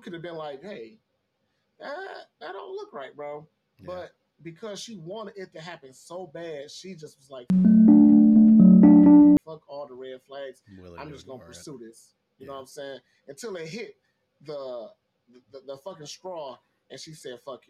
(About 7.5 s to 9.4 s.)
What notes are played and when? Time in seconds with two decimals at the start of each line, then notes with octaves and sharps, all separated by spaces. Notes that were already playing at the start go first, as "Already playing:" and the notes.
Already playing: F#3
7.65 A3
7.88 D4
8.12 A3
8.36 A3
8.59 F#3
8.83 D4
9.06 D4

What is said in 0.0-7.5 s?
could have been like, "Hey, that that don't look right, bro." Yeah. But because she wanted it to happen so bad, she just was like,